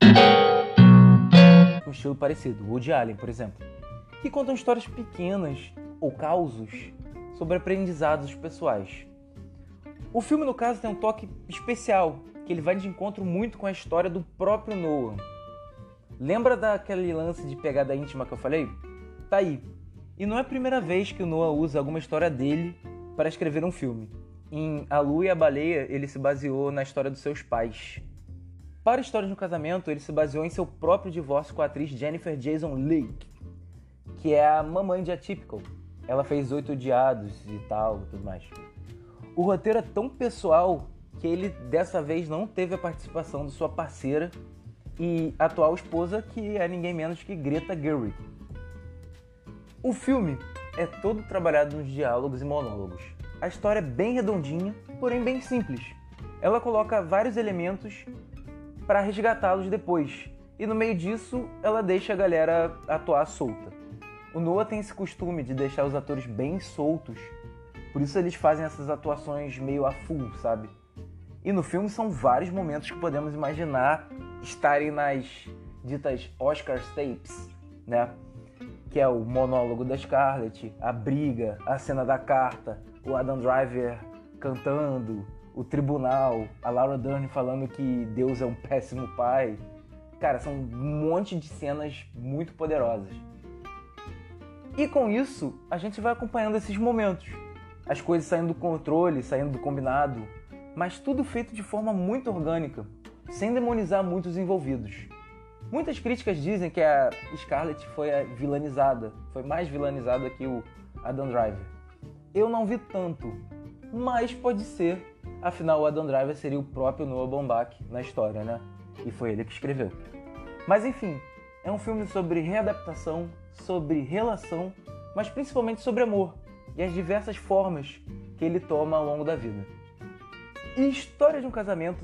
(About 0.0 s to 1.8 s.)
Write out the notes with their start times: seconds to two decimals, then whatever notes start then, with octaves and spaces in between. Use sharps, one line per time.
0.02 A2 G3 G#3 A#3 E4 F#4
0.15 G#4 A#4 B4 C#5 F#5 G5
0.78 B2 F#3
1.33 F3 B4 C#5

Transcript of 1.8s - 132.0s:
com estilo parecido, Woody Allen, por exemplo, que contam histórias pequenas ou causos sobre aprendizados pessoais. O filme, no caso, tem um toque especial, que ele vai de encontro muito com a história do próprio Noah. Lembra daquele lance de pegada íntima que eu falei? Tá aí. E não é a primeira vez que o Noah usa alguma história dele para escrever um filme. Em A Lua e a Baleia, ele se baseou na história dos seus pais. Para a história de um casamento, ele se baseou em seu próprio divórcio com a atriz Jennifer Jason Leigh, que é a mamãe de Atypical, ela fez Oito Odiados e tal, tudo mais. O roteiro é tão pessoal que ele dessa vez não teve a participação de sua parceira e atual esposa, que é ninguém menos que Greta Gerwig. O filme é todo trabalhado nos diálogos e monólogos. A história é bem redondinha, porém bem simples. Ela coloca vários elementos para resgatá-los depois, e no meio disso ela deixa a galera atuar solta. O Noah tem esse costume de deixar os atores bem soltos, por isso eles fazem essas atuações meio a full, sabe? E no filme são vários momentos que podemos imaginar estarem nas ditas Oscar tapes, né? Que é o monólogo da Scarlett, a briga, a cena da carta, o Adam Driver cantando, o tribunal, a Laura Dern falando que Deus é um péssimo pai. Cara, são um monte de cenas muito poderosas. E com isso, a gente vai acompanhando esses momentos. As coisas saindo do controle, saindo do combinado, mas tudo feito de forma muito orgânica, sem demonizar muitos envolvidos. Muitas críticas dizem que a Scarlett foi vilanizada, foi mais vilanizada que o Adam Driver. Eu não vi tanto, mas pode ser, afinal o Adam Driver seria o próprio Noah Baumbach na história, né? E foi ele que escreveu. Mas enfim, é um filme sobre readaptação, sobre relação, mas principalmente sobre amor e as diversas formas que ele toma ao longo da vida. E História de um Casamento